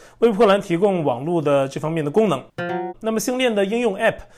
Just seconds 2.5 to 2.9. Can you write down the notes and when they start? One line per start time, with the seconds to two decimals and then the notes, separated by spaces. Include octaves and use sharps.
2.58 F3
2.69 F#3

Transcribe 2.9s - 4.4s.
那么星链的应用 App